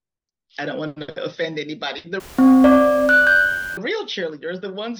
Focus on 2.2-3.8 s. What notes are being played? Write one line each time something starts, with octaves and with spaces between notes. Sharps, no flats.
C4
D5
F#6
G6